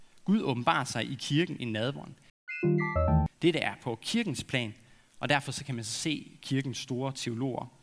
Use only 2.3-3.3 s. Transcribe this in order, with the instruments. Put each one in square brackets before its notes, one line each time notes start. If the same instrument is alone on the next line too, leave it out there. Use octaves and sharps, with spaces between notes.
[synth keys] F#6 C7 D#7 E7
D#3 G3 F4
A5 D6 B6 C7
E2 C#5 D#5 E6
D#2 D#3 E3 A3 G5 A5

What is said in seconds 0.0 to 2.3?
Gud åbenbarer sig i kirken i nadveren.